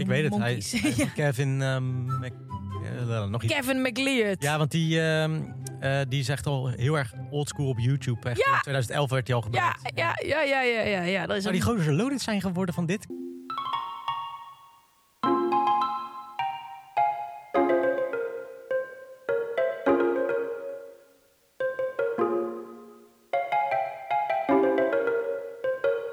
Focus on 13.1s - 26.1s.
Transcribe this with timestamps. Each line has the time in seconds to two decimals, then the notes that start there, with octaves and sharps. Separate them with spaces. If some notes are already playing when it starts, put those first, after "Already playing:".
Already playing: C4 F4
13.50 E6
13.58 C#6
13.65 C6
13.73 A#5 C#6
14.08 A#5 C#6
15.23 A#3 C#4 F4 C6 E6
15.52 G#5 C6
15.67 G#5 C6
15.81 C6 E6
16.39 G5 A#5
16.97 F5 G#5
17.54 C#4 F4 G#4 C#5 F5
17.69 C5 E5
17.83 C5
17.98 C5
18.13 A#4
18.71 C5
19.29 A#4 C#5
19.58 C5 E5
19.86 C#4 F4 G#4 A#4 C#5
20.00 A#4
20.16 C5
20.29 A#4 C#5
21.60 C5
21.79 C5
21.99 A#4 C#5
22.18 A#3 F4 G#4
23.33 C#5 F5
23.52 F5 G#5
23.71 E5 G5
24.11 F5 G#5
24.30 E5 G5
24.49 C#4 E4 G4 C#5 F5
24.63 C5
24.78 C5 E5
24.93 A#4 C#5
25.07 A#4
25.64 C5
25.84 A#4 C#5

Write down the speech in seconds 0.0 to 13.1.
ik weet het. Hij, Monkeys. hij- Ja, Kevin... ehm, Mc- eh, nog iets. Kevin McLeod. Ja, want die, ehm, eh, die is echt al heel erg oldschool op YouTube. Echt, Ja. In 2011 werd hij al ja, gebruikt. ja, ja, ja, ja, ja, ja. Dat is Zou die een- gozer loaded zijn geworden van dit?